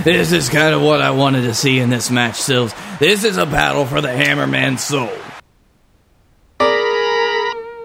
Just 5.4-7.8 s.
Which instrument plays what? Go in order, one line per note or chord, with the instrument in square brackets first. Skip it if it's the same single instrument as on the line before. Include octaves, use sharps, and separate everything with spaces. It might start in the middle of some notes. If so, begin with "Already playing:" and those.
[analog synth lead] G#4 [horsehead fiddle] A#4 [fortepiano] D5 [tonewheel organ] A#5 B5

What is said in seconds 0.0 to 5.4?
This is kind of what I wanted to see in this match, Sills. This is a battle for the Hammerman's soul.